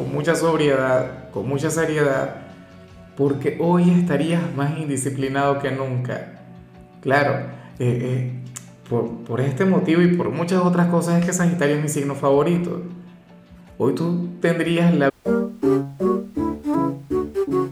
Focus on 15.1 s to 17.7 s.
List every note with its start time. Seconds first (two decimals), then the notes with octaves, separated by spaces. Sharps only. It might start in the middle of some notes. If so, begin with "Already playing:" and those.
15.26 G3 A#3 A#4
15.63 C#3 G4
16.00 G3 A#3 F#4
16.36 D2 E4
16.64 D4
16.73 C#3 E3 E4
17.10 D2 F#4
17.35 G4
17.47 C#3 E3 F#4